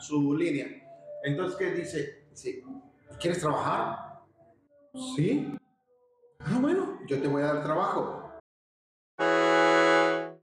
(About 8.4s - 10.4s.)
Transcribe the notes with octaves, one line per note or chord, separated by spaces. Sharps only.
E3 F#4 G#4 C#5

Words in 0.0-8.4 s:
su línea. Entonces, ¿qué dice? Dice, ¿quieres trabajar? Sí. Ah, bueno, yo te voy a dar trabajo.